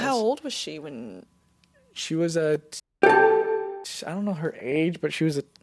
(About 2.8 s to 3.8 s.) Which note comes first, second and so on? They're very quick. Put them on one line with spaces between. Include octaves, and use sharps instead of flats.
G4 A4 A5